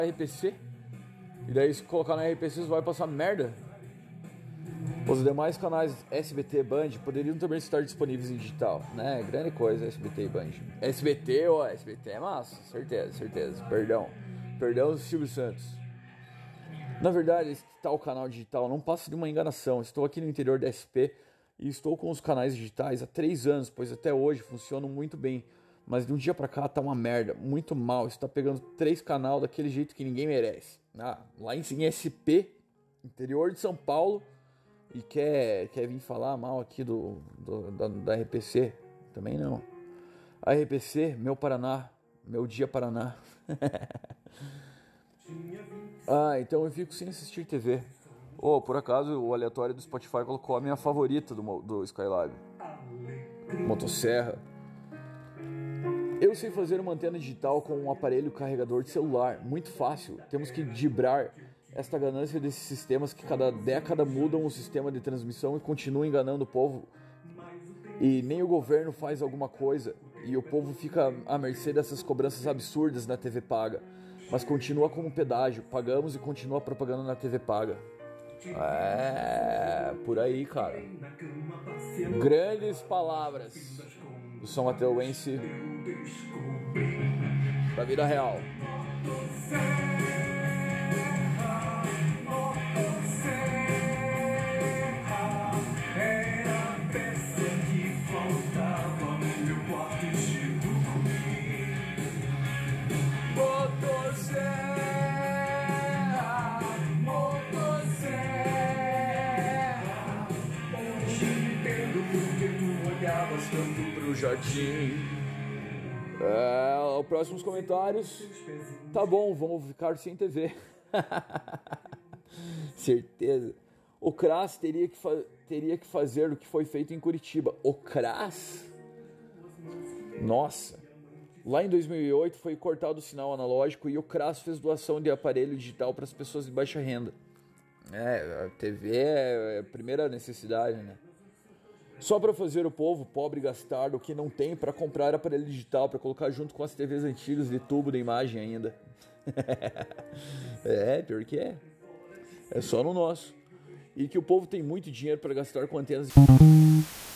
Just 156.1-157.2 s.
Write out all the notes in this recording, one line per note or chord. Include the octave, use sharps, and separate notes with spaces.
C#3
C3
D#3